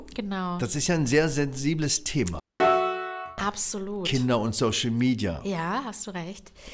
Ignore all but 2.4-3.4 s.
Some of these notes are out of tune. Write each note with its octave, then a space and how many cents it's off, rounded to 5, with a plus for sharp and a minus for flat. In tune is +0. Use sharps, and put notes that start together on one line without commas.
F#4 +0 A4 +0 E5 -5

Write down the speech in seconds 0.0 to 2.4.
genau. Das ist ja ein sehr sensibles Thema.